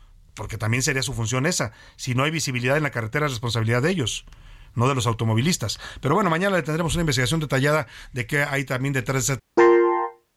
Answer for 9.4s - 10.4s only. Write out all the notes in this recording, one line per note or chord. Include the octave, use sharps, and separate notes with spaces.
F4 A#4 G5 A5 A#5 C6